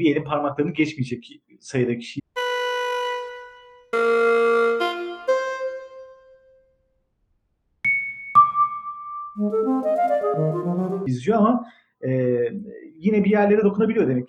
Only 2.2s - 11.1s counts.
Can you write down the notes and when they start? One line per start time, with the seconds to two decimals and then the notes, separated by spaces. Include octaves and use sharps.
2.37 B4
3.94 A#3
4.80 F4
5.28 C5
7.85 C#7
8.35 D6
9.37 G#3
9.51 A4
9.65 C4
9.84 D#5
9.97 F5
10.09 D5
10.22 G#4
10.36 D#3
10.53 F4
10.64 F3
10.76 F#3
10.90 G4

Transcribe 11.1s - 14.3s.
izliyor ama e, yine bir yerlere dokunabiliyor demek